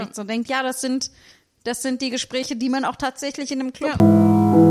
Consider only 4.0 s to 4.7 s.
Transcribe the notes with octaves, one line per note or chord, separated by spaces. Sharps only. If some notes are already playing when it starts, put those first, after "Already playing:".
Already playing: G#2 E3 E4
E3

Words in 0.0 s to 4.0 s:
ich so denkt, ja, das sind das sind die Gespräche, die man auch tatsächlich in einem Club Ja.